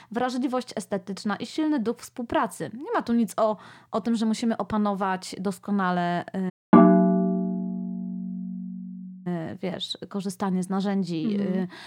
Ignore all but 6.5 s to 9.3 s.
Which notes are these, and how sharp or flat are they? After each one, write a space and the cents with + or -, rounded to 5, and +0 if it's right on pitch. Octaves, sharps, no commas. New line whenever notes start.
F#3 +0 A#3 +0